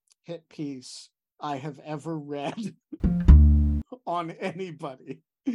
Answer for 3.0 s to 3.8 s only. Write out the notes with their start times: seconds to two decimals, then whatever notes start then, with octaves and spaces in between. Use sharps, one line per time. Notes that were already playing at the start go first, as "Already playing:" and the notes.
3.04 F3
3.28 D2